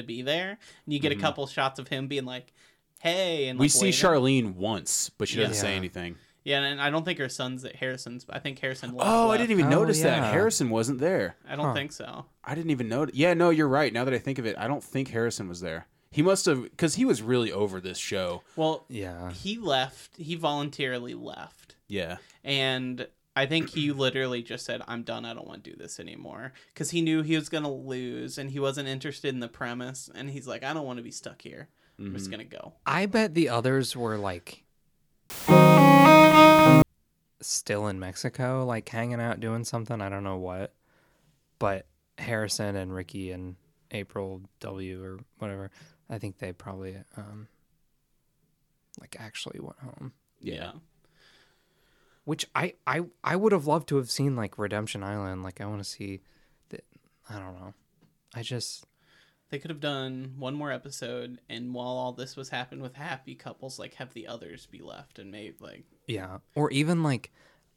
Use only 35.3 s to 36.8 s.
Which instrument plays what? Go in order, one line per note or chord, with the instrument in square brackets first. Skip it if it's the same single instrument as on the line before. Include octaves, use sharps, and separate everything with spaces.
[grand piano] D#3 F#3 C4 [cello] D#4
[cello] C#4
D#4
D#4
[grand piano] C3 D#3